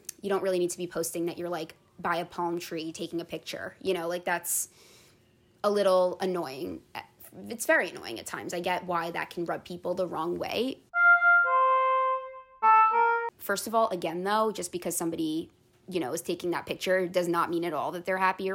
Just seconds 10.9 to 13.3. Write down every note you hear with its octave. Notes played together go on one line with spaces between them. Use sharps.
F5
F5
C5
A4
A#4